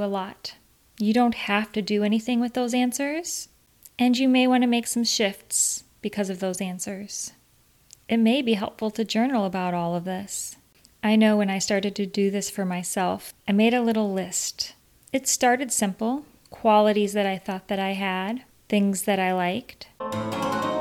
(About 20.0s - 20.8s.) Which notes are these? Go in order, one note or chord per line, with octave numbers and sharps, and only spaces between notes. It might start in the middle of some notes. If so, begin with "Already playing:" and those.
Already playing: A3 C4
A2
F#3 C#4
C4
A3 F#4
D#4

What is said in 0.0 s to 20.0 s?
a lot. You don't have to do anything with those answers, and you may want to make some shifts because of those answers. It may be helpful to journal about all of this. I know when I started to do this for myself, I made a little list. It started simple qualities that I thought that I had, things that I liked.